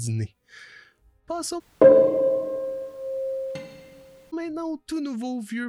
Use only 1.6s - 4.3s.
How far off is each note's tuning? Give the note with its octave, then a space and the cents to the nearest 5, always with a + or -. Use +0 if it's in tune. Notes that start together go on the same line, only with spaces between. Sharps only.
C5 +30